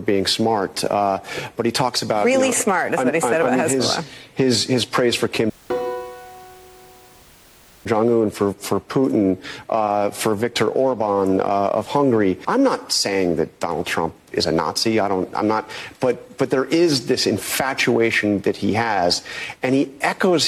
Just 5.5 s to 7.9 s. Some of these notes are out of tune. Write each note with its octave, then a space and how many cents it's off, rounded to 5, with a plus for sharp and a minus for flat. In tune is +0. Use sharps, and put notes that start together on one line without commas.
F#4 +0 B4 +0